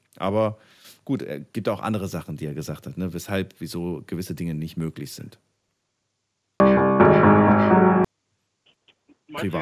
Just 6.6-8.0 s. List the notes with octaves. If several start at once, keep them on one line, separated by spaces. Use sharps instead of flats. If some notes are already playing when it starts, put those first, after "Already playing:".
Already playing: C2
C2
G#1
G#2
G#2
F#3